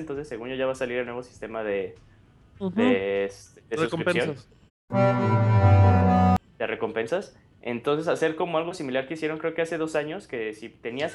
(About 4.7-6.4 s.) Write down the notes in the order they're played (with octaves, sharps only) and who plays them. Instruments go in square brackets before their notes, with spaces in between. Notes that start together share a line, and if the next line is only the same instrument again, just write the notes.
[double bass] B2 [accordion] G3
[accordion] G3
[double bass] A2
[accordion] G3
[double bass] G2
[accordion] B3
[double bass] F#2 [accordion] B3
[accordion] B3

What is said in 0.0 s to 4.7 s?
entonces, según yo, ya va a salir el nuevo sistema de, de, de Recompensas.